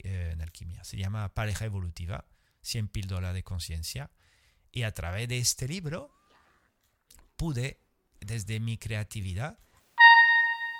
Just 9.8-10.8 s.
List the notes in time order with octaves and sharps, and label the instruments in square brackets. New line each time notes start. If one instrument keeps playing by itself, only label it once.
[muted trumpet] A#5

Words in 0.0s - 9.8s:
eh, en Alquimia, se llama Pareja Evolutiva, 100 píldoras de conciencia. Y a través de este libro pude, desde mi creatividad,